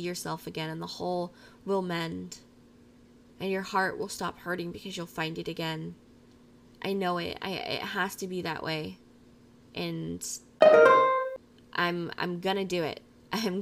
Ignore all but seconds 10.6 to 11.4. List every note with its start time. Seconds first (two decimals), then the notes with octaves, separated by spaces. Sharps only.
10.62 D#5
10.74 A#4
10.85 C5